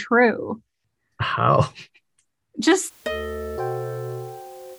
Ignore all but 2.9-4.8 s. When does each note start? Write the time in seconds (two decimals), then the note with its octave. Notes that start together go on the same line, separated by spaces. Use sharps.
3.06 D2 A4 D#5
3.58 B2 F#4 C5 G5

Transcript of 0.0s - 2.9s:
true. How? Just